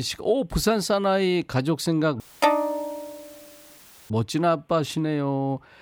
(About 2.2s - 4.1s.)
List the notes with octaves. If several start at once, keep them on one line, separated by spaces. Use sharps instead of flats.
D4 D#4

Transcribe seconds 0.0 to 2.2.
씨가, 오, 부산 사나이 가족 생각